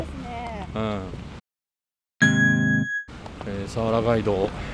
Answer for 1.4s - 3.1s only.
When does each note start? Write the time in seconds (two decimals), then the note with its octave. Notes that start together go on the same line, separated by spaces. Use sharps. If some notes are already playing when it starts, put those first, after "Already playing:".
2.22 D#2 G#2 C3 G#6